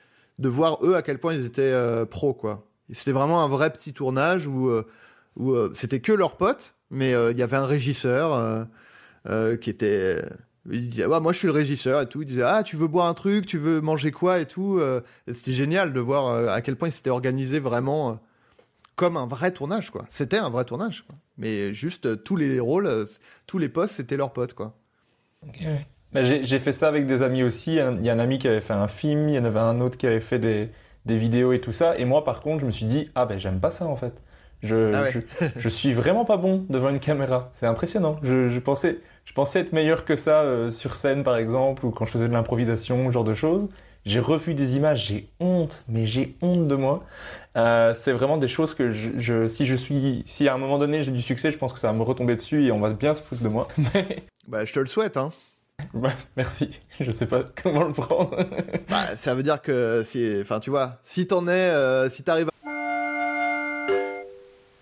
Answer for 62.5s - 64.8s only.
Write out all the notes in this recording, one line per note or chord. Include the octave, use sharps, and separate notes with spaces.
D4 F5
G4 B4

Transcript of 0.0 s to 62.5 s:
de voir eux à quel point ils étaient euh, pros, quoi. C'était vraiment un vrai petit tournage où, euh, euh, c'était que leurs potes, mais il y avait un régisseur qui était. Il disait, moi je suis le régisseur et tout. Il disait, ah, tu veux boire un truc, tu veux manger quoi et tout. C'était génial de voir à quel point ils s'étaient organisés vraiment comme un vrai tournage, quoi. C'était un vrai tournage, quoi. Mais juste tous les rôles, tous les postes, c'était leurs potes, quoi. J'ai j'ai fait ça avec des amis aussi. Il y a un ami qui avait fait un film, il y en avait un autre qui avait fait des, des vidéos et tout ça. Et moi, par contre, je me suis dit, ah ben j'aime pas ça en fait. Je, Ah ouais. je, je suis vraiment pas bon devant une caméra. C'est impressionnant. Je, je, pensais, je pensais être meilleur que ça euh, sur scène, par exemple, ou quand je faisais de l'improvisation, ce genre de choses. J'ai revu des images, j'ai honte, mais j'ai honte de moi. Euh, c'est vraiment des choses que je, je, si je suis, si à un moment donné j'ai du succès, je pense que ça va me retomber dessus et on va bien se foutre de moi. Bah, je te le souhaite, hein. Ouais, merci. Je sais pas comment le prendre. Bah, ça veut dire que si, enfin, tu vois, si t'en es, euh, si t'arrives